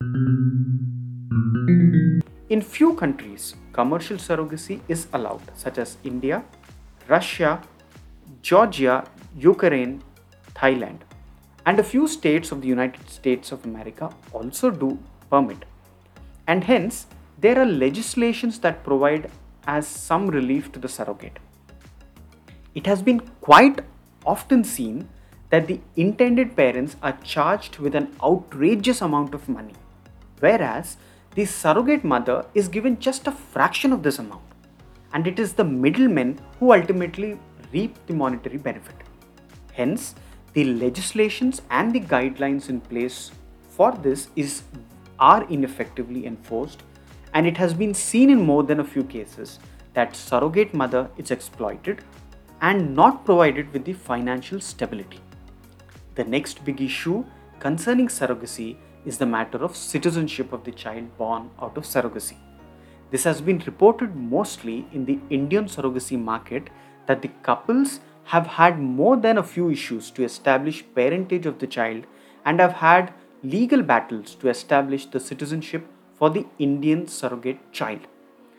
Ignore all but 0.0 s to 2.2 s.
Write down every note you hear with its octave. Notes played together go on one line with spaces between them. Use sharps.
B2
C3
B2
A#2
A2
B2
F3
E3
D#3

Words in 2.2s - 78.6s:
in few countries commercial surrogacy is allowed, such as India, Russia, Georgia, Ukraine, Thailand, and a few states of the United States of America also do permit. And hence, there are legislations that provide as some relief to the surrogate. It has been quite often seen that the intended parents are charged with an outrageous amount of money, whereas the surrogate mother is given just a fraction of this amount, and it is the middlemen who ultimately reap the monetary benefit. Hence, the legislations and the guidelines in place for this is are ineffectively enforced and it has been seen in more than a few cases that surrogate mother is exploited and not provided with the financial stability. The next big issue concerning surrogacy is the matter of citizenship of the child born out of surrogacy. This has been reported mostly in the Indian surrogacy market that the couples have had more than a few issues to establish parentage of the child and have had legal battles to establish the citizenship for the Indian surrogate child.